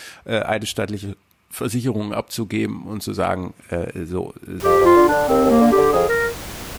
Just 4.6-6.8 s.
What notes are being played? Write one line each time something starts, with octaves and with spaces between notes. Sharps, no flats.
F2 G4
F2
F4
D3
D4
D3
D#2 C4
D#2
A#3
D3
G4
D3
F2 G#4
A#4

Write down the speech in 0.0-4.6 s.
äh, eidesstattliche Versicherungen abzugeben und zu sagen, äh, so,